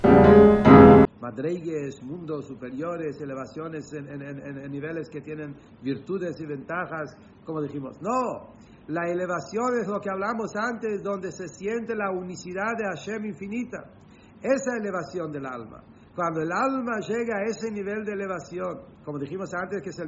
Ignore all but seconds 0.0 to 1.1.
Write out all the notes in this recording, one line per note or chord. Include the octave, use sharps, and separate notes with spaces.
E2 C#3 F3 G3
G#3
G1 F2 C3 E3 G#3